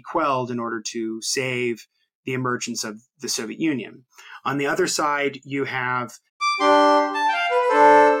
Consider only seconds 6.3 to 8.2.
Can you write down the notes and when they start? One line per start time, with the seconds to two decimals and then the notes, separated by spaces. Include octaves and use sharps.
6.41 D6
6.60 D4 G4 C6
7.14 A5
7.29 G5
7.33 F5
7.51 B4
7.62 B4
7.69 D4 A4 C5